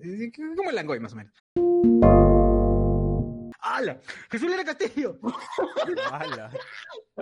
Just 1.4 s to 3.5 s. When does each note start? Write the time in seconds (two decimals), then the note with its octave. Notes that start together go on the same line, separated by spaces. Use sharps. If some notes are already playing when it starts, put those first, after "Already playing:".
1.56 F4
1.84 A#3
2.02 G1 F4 C#5 D#5